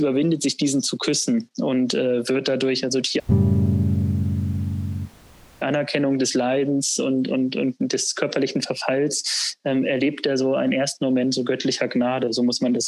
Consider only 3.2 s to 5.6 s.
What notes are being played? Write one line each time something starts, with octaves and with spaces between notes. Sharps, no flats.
F#2 A2 C#3 G3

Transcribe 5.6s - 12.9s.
Anerkennung des Leidens und, und, und des körperlichen Verfalls, ähm, erlebt er so einen ersten Moment so göttlicher Gnade. So muss man das